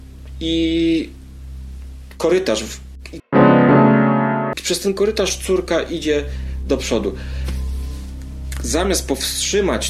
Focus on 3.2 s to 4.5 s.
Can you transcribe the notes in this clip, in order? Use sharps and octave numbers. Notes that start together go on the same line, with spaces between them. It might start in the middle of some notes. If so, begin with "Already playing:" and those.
C#3 F3 G#3 B3 D4
C#3 F#3 A3 D4